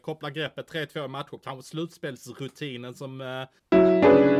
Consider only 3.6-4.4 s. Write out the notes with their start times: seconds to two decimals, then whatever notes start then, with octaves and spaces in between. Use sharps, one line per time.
3.72 F#3 E4
4.02 C#4 D4 G#4 B4